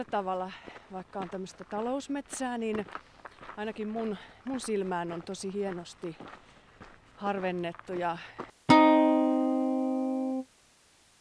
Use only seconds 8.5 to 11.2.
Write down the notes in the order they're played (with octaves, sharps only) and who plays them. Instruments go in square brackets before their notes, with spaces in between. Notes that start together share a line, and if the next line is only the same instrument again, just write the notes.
[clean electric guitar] C4 [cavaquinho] D#4